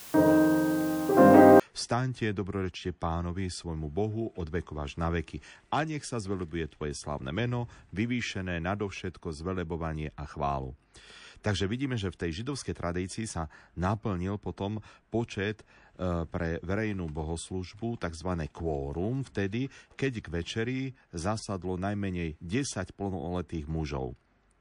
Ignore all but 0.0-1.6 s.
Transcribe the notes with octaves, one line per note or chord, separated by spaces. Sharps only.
F2 D#3 D#4
G4
G2 D#3 C4 F4
D#4 G4